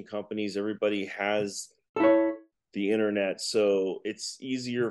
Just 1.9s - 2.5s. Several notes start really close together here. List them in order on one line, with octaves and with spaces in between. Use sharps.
A4 E4 C#5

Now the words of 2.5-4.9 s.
the internet so it's easier